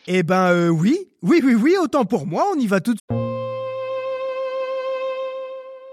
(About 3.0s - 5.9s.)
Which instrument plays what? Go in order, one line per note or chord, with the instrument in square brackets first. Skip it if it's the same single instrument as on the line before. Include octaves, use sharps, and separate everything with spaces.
[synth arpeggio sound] A#2 [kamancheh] C5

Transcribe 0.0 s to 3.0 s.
Eh ben euh, oui, oui, oui, oui, autant pour moi, on y va tout de